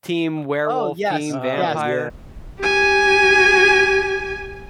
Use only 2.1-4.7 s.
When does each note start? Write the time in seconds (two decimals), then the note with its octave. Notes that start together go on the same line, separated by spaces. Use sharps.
2.60 G4 G#5